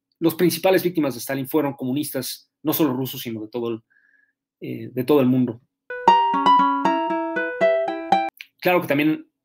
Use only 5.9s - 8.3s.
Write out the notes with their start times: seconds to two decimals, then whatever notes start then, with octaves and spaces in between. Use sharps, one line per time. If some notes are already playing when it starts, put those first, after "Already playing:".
Already playing: B4
6.07 G4 A#5
6.33 C#4
6.46 B5
6.59 C#4
6.85 E4 A#5
7.10 E4
7.36 B4
7.61 G4 E5
7.87 E4 G5
8.12 E4 G5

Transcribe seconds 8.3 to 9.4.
Claro que también